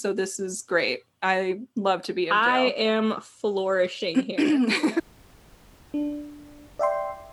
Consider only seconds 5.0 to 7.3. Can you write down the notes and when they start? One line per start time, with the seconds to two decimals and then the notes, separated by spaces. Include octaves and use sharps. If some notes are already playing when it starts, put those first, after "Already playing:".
5.94 D4
6.79 D5 E5 G5 C6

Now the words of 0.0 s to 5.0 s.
So this is great. I love to be in jail." I am flourishing here.